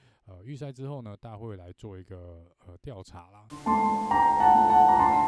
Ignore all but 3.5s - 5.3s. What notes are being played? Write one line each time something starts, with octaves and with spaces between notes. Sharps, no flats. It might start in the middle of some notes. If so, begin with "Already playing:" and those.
Already playing: D3 C6
A3 A5 C6
D3 G5 A#5
F#5 A5
A3
F#5 A5
A#5
D3 A5 C6